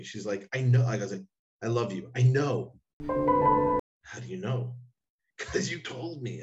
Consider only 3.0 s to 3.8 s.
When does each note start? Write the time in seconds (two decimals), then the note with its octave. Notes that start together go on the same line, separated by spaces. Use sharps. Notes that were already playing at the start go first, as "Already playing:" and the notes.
Already playing: D3
3.09 C5 C6
3.16 D3
3.28 B4 B5
3.40 D3 A5
3.45 B4 B5